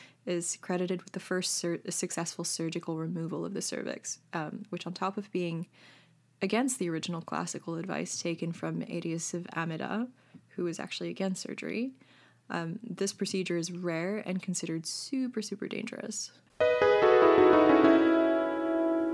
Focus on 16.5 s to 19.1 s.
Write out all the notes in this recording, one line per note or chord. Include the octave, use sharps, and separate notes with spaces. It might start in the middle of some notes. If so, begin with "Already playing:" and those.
B4 D#5
G#4 B4
F#4 A4
E4 G#4
D#4 F#4
D#4 F#4
C#4 E4
C#4 E4